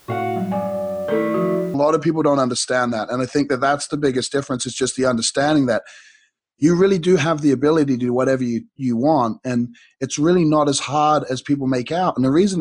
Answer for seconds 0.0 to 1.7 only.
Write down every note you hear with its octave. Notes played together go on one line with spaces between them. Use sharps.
A2 F#4 F5 F#5
F#3 G3
F#2 D5 G#5
D#3 A3 E4 A#4
F3 F#4